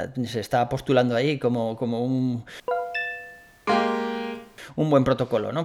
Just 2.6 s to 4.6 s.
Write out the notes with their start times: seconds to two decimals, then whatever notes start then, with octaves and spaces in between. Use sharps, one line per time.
2.68 B4 F5
2.95 A6 E7
3.67 G#3 A#3 G4 F5 C6 D6